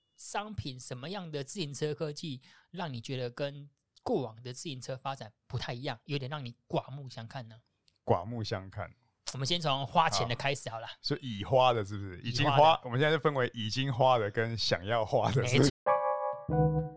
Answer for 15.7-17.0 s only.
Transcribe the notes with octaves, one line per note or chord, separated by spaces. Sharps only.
C5 D5 G#5 B5 C#6 D6
C#2 D#3 B4 F#5